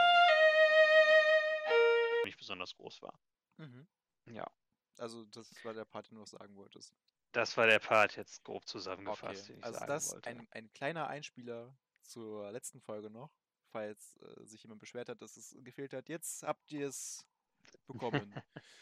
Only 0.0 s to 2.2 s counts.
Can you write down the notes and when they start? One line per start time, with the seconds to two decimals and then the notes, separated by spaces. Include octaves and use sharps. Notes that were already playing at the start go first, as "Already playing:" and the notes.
Already playing: F5
0.28 D#5
1.67 A#4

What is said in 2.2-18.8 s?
nicht besonders groß war. Mhm. Ja. Also, das war der Part, den du noch sagen wolltest. Das war der Part jetzt grob zusammengefasst, den ich also sagen das wollte. ein, ein kleiner Einspieler zur letzten Folge noch, falls äh, sich jemand beschwert hat, dass es gefehlt hat. Jetzt habt ihr es bekommen.